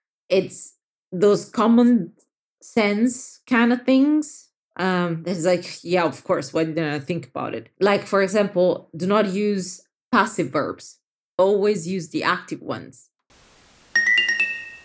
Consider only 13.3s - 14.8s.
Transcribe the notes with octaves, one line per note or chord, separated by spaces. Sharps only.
A#6
B6
F7
A#6
E7